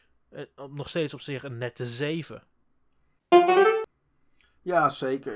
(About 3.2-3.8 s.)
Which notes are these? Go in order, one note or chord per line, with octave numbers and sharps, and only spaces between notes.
F4
F#4
G4
A4